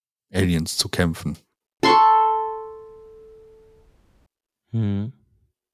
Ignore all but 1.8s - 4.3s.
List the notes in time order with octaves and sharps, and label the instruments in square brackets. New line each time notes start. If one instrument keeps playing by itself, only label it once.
[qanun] A4 C6 C#6